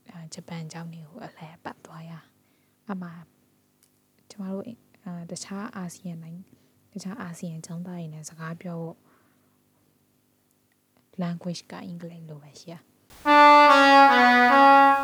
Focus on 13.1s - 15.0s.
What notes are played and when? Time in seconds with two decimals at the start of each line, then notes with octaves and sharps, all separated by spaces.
13.27 D4
13.68 C#4
14.08 B3
14.50 C#4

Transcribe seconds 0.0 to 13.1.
ဂျပန်ကျောင်းတွေကိုအလဲပတ်သွားရအမှကျမတို့အာတခြားအာဆီယံနိုင်ငံတခြားအာဆီယံကျောင်းသားတွေနဲ့စကားပြောဖို့ language ကအင်္ဂလိပ်လိုပဲရှိရ